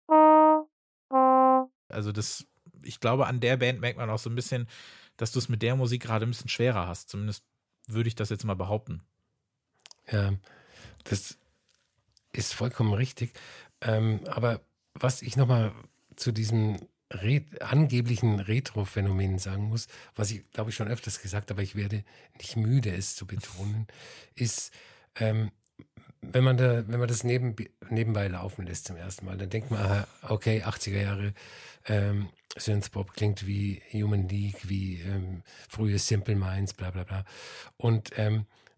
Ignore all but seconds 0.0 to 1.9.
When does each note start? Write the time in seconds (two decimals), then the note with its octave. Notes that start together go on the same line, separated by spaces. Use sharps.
0.11 D#4
1.14 C4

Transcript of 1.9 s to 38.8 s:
Also das, ich glaube, an der Band merkt man auch so ein bisschen, dass du es mit der Musik gerade ein bisschen schwerer hast. Zumindest würde ich das jetzt mal behaupten. Ja, das ist vollkommen richtig. Ähm, aber was ich nochmal zu diesem Re angeblichen Retro-Phänomen sagen muss, was ich glaube ich schon öfters gesagt, aber ich werde nicht müde, es zu betonen, ist, ähm, wenn man da, wenn man das neben, nebenbei laufen lässt zum ersten Mal, dann denkt man, okay, 80er Jahre ähm, Synthpop klingt wie Human League, wie ähm, frühe Simple Minds, bla bla bla. Und ähm,